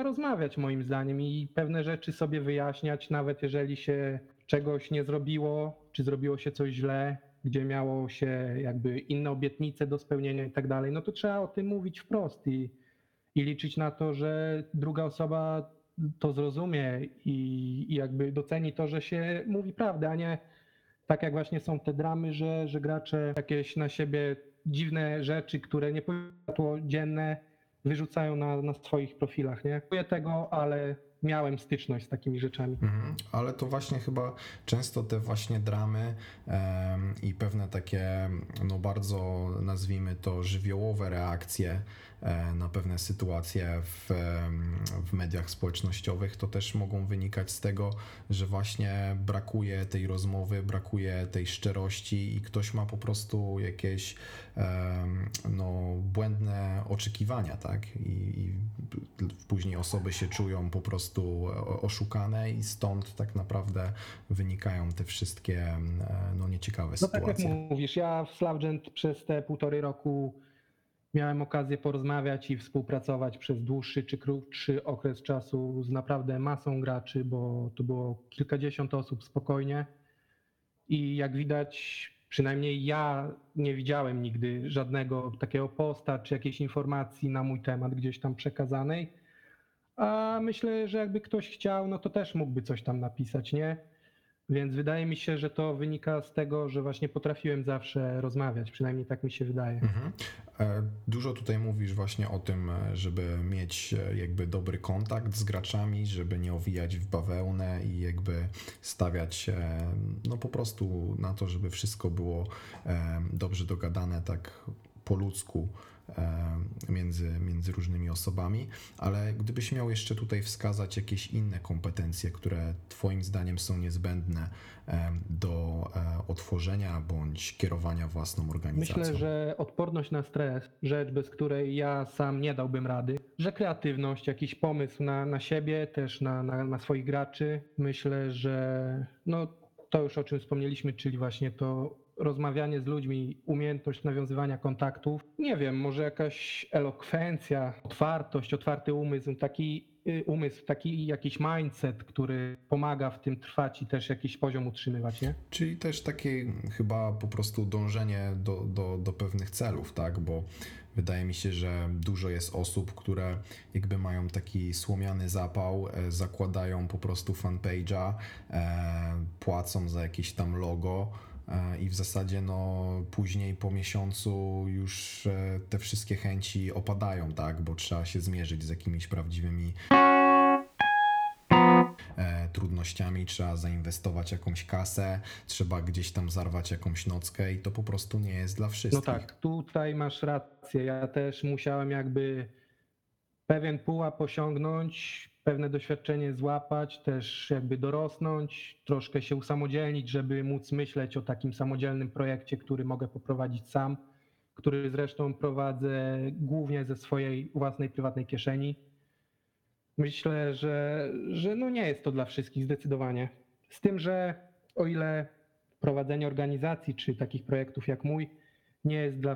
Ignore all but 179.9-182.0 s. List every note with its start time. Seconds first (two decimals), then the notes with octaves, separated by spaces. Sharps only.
179.91 C#4 F#4
180.81 G#5
181.51 F3 B3 A#5